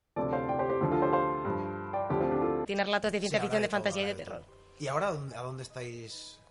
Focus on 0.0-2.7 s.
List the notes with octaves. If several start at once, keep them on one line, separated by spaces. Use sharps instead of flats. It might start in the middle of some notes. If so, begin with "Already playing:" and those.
D2 C3 F3 A4 D5
C5 F5
D5 G5
G4 C5
G4 C5
D2 D3 F3
F4 A4
G4 C5
C5 F5
G2 F3
D5 G5
D2 D3 F3 D4 G4
C4 F4
D4 G4
F4 A4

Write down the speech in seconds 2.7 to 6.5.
tiene relatos de ciencia Sí, ficción, habrá de fantasía y de todo, terror. todo. ¿Y ahora a dónde estáis?